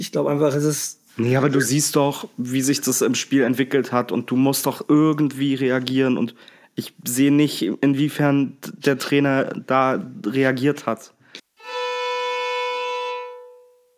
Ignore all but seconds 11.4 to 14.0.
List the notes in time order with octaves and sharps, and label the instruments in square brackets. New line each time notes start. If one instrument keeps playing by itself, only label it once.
[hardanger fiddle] A4 B4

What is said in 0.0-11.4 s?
Ich glaube einfach, es ist. Nee, aber du siehst doch, wie sich das im Spiel entwickelt hat und du musst doch irgendwie reagieren und ich sehe nicht, inwiefern der Trainer da reagiert hat.